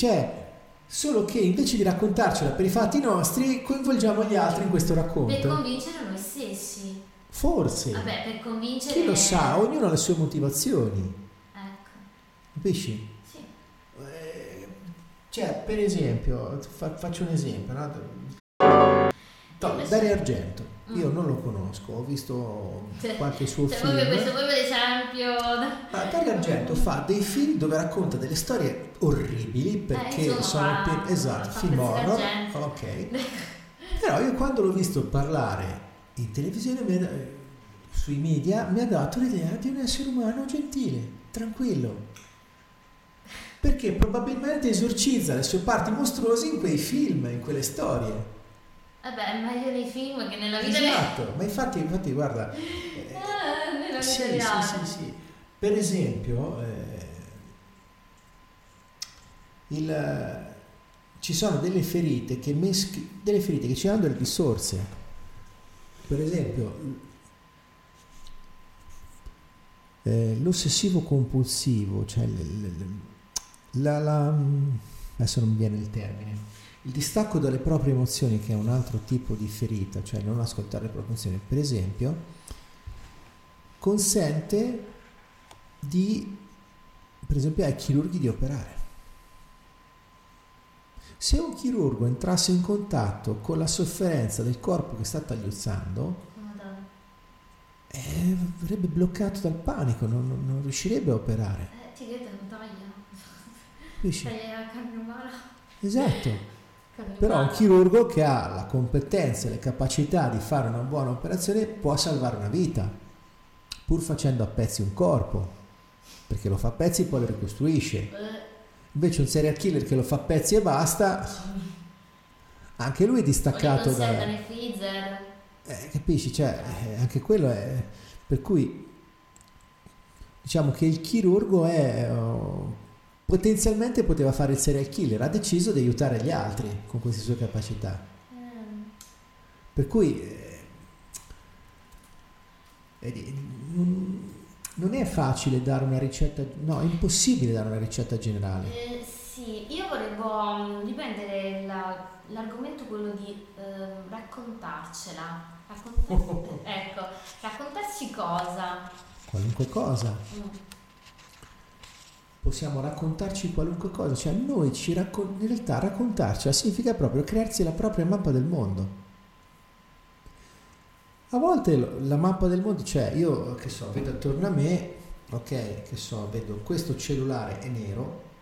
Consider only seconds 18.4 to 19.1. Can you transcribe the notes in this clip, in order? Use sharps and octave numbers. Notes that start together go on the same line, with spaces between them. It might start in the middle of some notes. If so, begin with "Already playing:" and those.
F#2 D3 G3 B3 C#5
D5
C#5